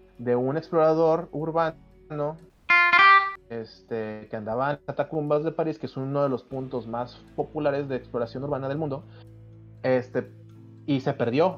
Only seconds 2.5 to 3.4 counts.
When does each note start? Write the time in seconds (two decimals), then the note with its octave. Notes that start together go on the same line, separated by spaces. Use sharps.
2.70 F4
2.93 F4
2.99 G4